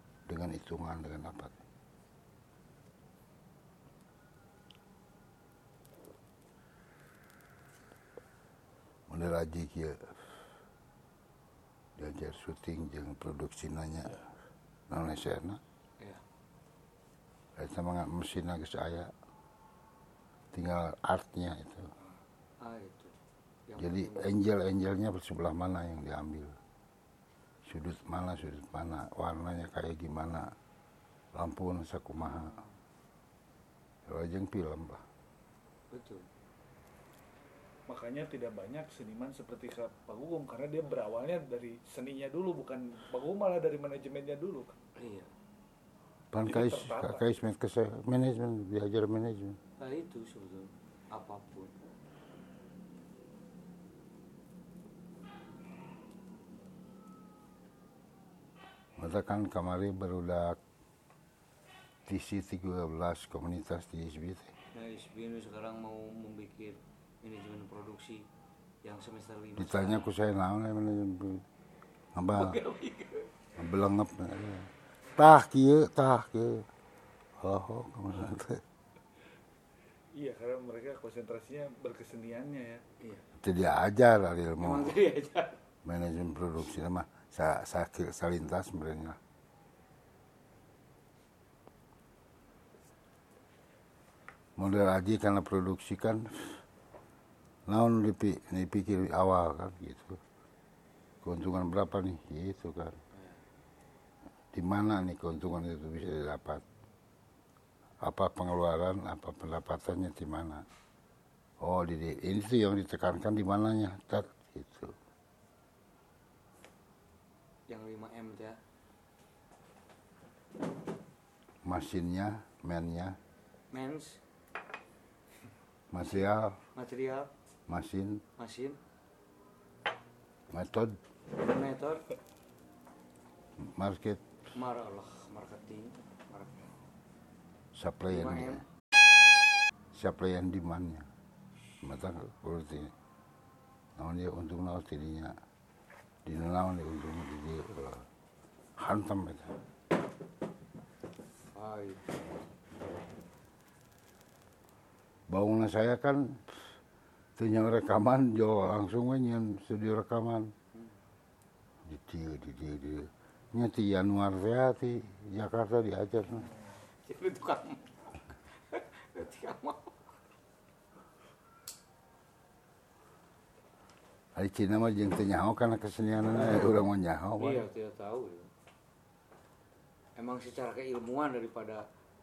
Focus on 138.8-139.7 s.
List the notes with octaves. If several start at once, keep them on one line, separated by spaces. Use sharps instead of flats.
G#5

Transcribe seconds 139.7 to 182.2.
supply and demandnya mata berarti naon dia untung naon tidinya di naon dia untung di dia eh, hantam itu bangunan saya kan tanya rekaman jo langsung nyeun studio rekaman. Di dia di dia di dia nya ti Januar teh ti Jakarta diajar jadi tukang tukang mau Hari Cina mah jeung teu nyaho kana kesenian urang mah nyaho iya tidak tahu ya. emang secara keilmuan daripada